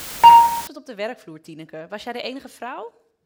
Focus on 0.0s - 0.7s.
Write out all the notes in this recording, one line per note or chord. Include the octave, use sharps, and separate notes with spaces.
A#5